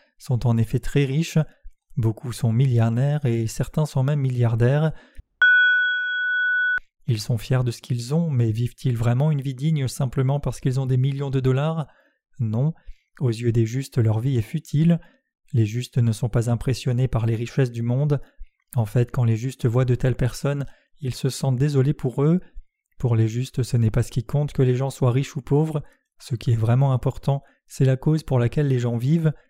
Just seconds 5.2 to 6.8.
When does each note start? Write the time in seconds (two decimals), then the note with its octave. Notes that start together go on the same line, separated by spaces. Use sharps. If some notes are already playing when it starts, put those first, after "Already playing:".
5.42 F#6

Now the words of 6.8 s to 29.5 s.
Ils sont fiers de ce qu'ils ont, mais vivent-ils vraiment une vie digne simplement parce qu'ils ont des millions de dollars? Non, aux yeux des justes, leur vie est futile. Les justes ne sont pas impressionnés par les richesses du monde. En fait, quand les justes voient de telles personnes, ils se sentent désolés pour eux. Pour les justes, ce n'est pas ce qui compte que les gens soient riches ou pauvres. Ce qui est vraiment important, c'est la cause pour laquelle les gens vivent,